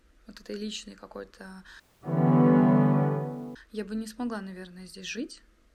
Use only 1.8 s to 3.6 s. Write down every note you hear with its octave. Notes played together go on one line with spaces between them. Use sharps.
D3 E3 G3 B3 C#4